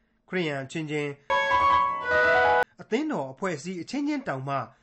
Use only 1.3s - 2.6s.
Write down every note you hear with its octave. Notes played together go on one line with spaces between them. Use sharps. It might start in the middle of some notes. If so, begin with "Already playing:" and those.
Already playing: C#5 A5 B5
B5
C#6
B5
B4
D#5
E5
F#5
G#5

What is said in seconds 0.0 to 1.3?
ခရိယန်ချင်းချင်း